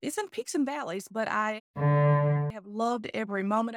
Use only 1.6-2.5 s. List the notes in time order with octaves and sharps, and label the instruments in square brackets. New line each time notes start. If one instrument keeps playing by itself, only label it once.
[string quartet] D3